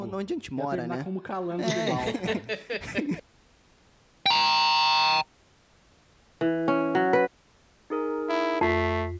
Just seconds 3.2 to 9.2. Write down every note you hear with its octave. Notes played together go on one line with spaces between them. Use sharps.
G5 A#5
E3
C#4
F#3
B4
D#4 G#4 A#4
E4
F2 A3 B6 C7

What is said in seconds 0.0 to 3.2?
no, onde a gente Ia mora, terminar né? como calango mal.